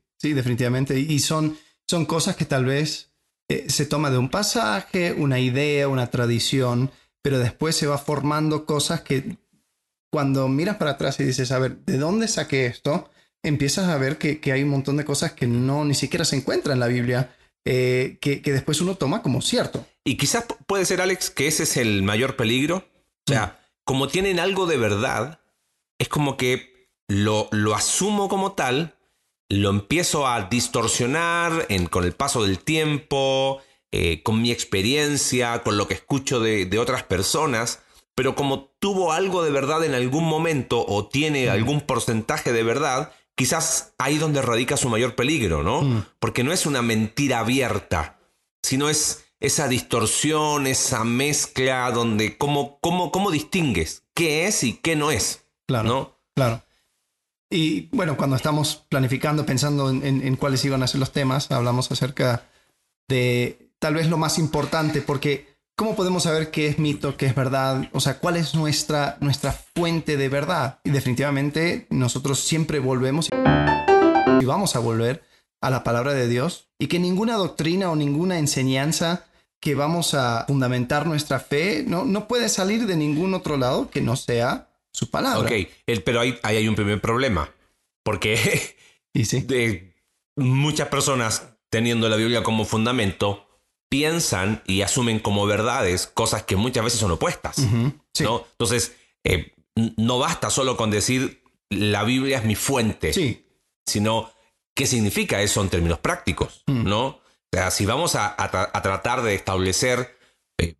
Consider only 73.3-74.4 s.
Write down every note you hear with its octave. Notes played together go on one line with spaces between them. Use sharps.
C4
D2
A5
G4
E4
G5
C3